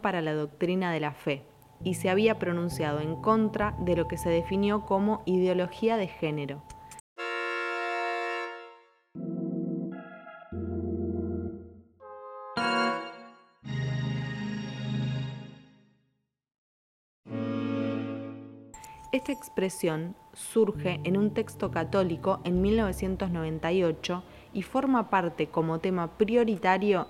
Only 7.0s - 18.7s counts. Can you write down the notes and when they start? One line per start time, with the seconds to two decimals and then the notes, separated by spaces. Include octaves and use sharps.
7.18 F4 A#4 C#5 F5 A#5 E6
9.15 E3 F#3 A#3 C4 E4
9.92 E5 F5 G#5
10.52 F2 G3 G#3 A#3 E4 F4
12.01 G#4 C5
12.57 E3 A#3 F#4 C#5 F6
13.62 D#2 C3 G#3 G#4 A#5 A#6
17.27 A2 A#3 C#4